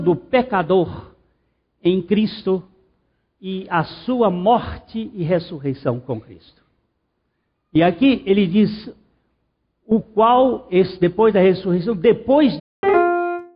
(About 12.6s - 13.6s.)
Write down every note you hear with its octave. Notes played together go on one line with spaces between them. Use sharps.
G4
G#4
F4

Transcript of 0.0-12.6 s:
do pecador em Cristo e a sua morte e ressurreição com Cristo. E aqui ele diz: o qual, depois da ressurreição, depois